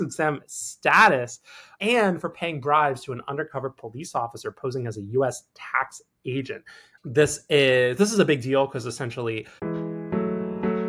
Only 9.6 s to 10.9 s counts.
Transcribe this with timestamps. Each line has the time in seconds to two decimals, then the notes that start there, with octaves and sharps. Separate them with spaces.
9.62 E3 G#3
10.12 F#3 A3
10.63 F#3 A3